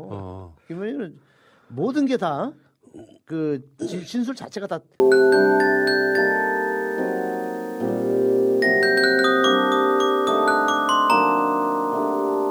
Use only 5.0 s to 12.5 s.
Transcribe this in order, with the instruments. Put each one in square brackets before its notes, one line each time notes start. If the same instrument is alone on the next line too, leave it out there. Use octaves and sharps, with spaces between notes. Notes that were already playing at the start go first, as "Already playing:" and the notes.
Already playing: [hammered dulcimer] C3 F#3 A3
[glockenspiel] F#6
[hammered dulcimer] C3 G3 D4 [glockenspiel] G6
[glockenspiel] A6
G6
[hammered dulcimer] G3 A#3 D#4 A4 [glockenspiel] A6
[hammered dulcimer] F#3 C4 D#4 F#4
A#2 G3 C4 G4
[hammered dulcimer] C3 F#3 C4 [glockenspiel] A#6
[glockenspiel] G6
G6
F#6
F#6
D#6
[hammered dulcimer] G3 A#3 D4 G4 [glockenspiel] D6
[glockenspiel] D#6
D6
[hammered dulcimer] D3 A3 D#4 A4 [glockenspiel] D#6
[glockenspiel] F#6
D6
C6
[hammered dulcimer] D#3 F#3 A#3 D4 [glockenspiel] A#5
[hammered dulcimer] D3 A3 D4 G4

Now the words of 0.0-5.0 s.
어. 김현희는 모든 게 다 그 진술 자체가 다